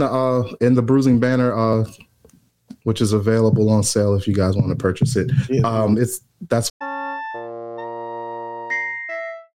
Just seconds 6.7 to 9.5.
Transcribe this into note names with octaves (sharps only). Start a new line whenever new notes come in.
C#4 A5
A#2
A#5
A#6 C7
E5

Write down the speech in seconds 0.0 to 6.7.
the uh in the Brews and Banter uh which is available on sale if you guys want to purchase it. Um it's that's